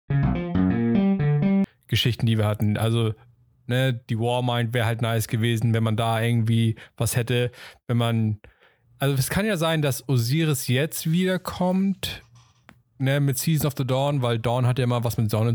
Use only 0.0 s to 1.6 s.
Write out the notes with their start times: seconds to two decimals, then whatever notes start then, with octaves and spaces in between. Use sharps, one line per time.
0.10 C#3
0.23 B1
0.35 F3
0.55 F#2
0.70 A#2
0.95 G3
1.19 D3
1.42 G3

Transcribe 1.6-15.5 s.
Geschichten, die wir hatten. Also, ne, die Warmind wäre halt nice gewesen, wenn man da irgendwie was hätte, wenn man. Also, es kann ja sein, dass Osiris jetzt wiederkommt, ne, mit Season of the Dawn, weil Dawn hat ja immer was mit Sonne